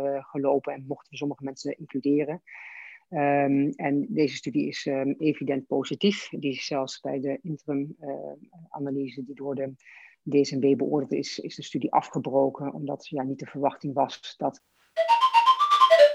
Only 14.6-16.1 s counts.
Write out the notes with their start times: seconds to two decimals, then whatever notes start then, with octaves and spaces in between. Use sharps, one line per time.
14.97 E5
15.08 A#5
15.21 C6
15.33 A#5
15.46 C6
15.59 D6
15.70 D6
15.80 C6
15.90 E5
15.98 D5